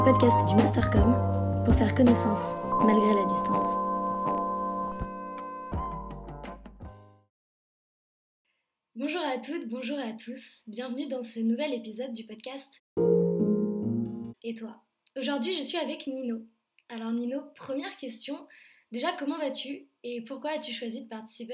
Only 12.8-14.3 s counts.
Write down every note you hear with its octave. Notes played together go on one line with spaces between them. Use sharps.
F3 G#4 A#4
G#3
A#2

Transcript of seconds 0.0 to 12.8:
podcast du Mastercom pour faire connaissance malgré la distance. Bonjour à toutes, bonjour à tous. Bienvenue dans ce nouvel épisode du podcast